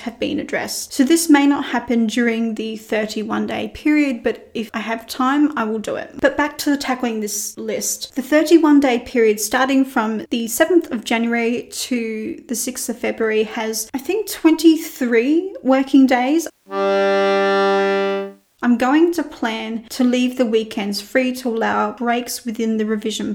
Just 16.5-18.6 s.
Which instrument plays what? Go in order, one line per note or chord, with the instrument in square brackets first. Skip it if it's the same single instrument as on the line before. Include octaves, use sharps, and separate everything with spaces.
[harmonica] G3 D4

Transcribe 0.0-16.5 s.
have been addressed. So this may not happen during the 31 day period, but if I have time, I will do it. But back to tackling this list. The 31 day period starting from the 7th of January to the 6th of February has, I think, 23 working days.